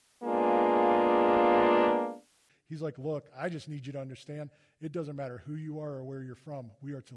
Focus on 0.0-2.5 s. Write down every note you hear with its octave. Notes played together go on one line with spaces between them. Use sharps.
G#3 A#3 B3 D4 F4 G#4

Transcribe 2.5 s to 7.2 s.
He's like, Look, I just need you to understand it doesn't matter who you are or where you're from. We are to